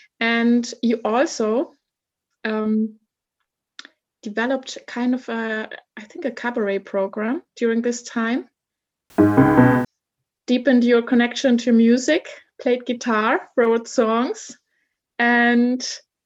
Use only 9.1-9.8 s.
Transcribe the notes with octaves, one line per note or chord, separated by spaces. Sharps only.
G#2
C#2
B2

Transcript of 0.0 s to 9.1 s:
And you also um, developed kind of a, I think, a cabaret program during this time,